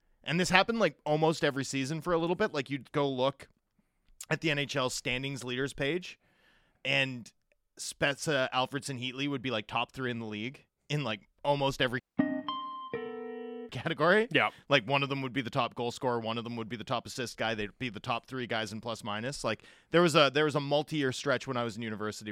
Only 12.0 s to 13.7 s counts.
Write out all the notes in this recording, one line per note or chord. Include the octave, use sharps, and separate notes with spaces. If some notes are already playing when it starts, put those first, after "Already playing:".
C4 D4 D#5
C6
B3 A4 A#4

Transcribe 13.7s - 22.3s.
category. Yeah. Like one of them would be the top goal scorer, one of them would be the top assist guy. They'd be the top three guys in plus minus. Like there was a there was a multi year stretch when I was in university